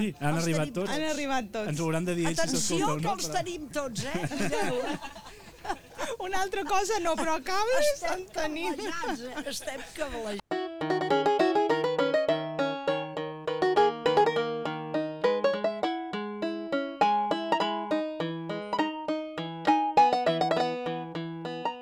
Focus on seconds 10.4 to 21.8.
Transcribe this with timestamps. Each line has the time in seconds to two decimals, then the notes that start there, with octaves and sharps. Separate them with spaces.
10.51 E4 F#4
10.81 D#3
10.90 F#4
11.01 F#4
11.10 C#4 G#4
11.26 G#4
11.39 E4 F#4
11.55 G#4
11.69 D#3 A#4
11.84 B4
11.99 C#4 B4
12.14 D#5
12.29 D#3 E5
12.59 C#4
12.88 D#3 C#5
13.17 D#3
13.47 D#3 B4
13.62 F#4
13.76 A#3 G#4
14.06 D#3 B4
14.17 G#4
14.26 A#4
14.36 A#3
14.65 D#3
14.94 D#4
15.24 G#3 B4
15.44 C#5
15.53 G#3
15.64 E5
15.83 E4 F#5
16.13 G#3
16.42 E4
16.72 C#4
17.01 G#3 G#5
17.31 E4
17.52 A#5
17.60 G#3 B5
17.91 D#4
18.20 E3
18.49 G#3
18.73 B5
18.79 D#4 A#5
19.08 D#4
19.38 E3
19.67 D#4 G#5
19.97 B3 G#5
20.13 F#5
20.26 E3 E5
20.41 F#5
20.51 E5
20.56 B3 F#5
20.86 E3
21.15 E3
21.45 B3
21.65 A#5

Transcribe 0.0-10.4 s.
sí, han Els arribat tenim tots. Han arribat tots. Ens ho hauran de dir ells si Atenció, s'escolta o que no. els però- tenim tots, eh? Eh? Una altra cosa no, però cables en Estem tenim. eh? Estem cablejats.